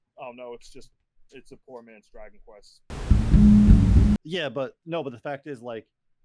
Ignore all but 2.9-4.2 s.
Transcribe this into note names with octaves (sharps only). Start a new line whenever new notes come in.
A2
A#1 G#3
G#1 F#2
D#2 G#2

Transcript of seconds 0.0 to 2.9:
oh no, it's just it's a poor man's Dragon Quest.